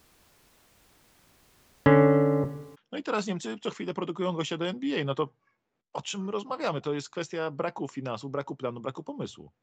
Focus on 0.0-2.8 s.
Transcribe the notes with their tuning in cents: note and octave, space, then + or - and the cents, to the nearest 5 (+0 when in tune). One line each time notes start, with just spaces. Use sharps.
D3 +0 C#4 +0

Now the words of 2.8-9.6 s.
no i teraz Niemcy co chwilę produkują gościa do NBA, no to o czym my rozmawiamy? To jest kwestia braku finansów, braku planu, braku pomysłu.